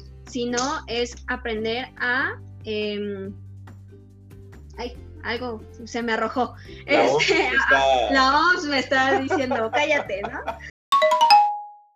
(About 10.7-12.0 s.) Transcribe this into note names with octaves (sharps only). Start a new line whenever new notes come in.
C#6
D#5
B5
A#5
G#5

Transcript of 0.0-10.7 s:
sino es aprender a... Eh, ay, algo se me arrojó. La, OMS, este, la me está diciendo, cállate, ¿no?